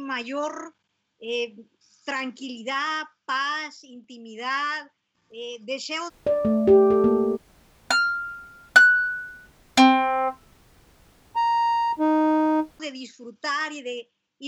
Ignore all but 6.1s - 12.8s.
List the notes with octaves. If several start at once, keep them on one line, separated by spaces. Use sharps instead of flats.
D5
A3
G4
A4
A#3
F6
F#6
C4
A#5
D#4